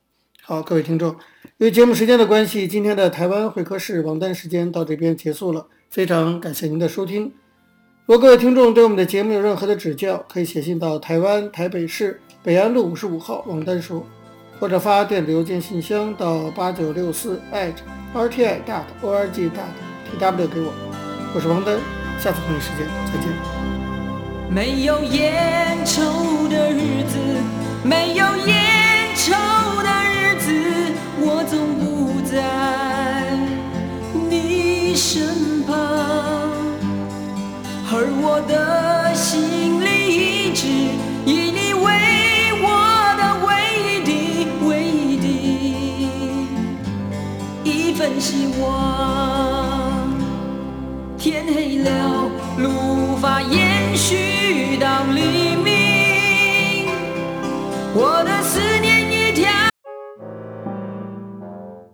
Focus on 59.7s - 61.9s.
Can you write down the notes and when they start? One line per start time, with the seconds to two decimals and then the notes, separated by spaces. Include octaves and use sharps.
59.85 G#4 C#5
60.19 A2 C3 D#3 E3 F#3
60.66 G3
61.39 F2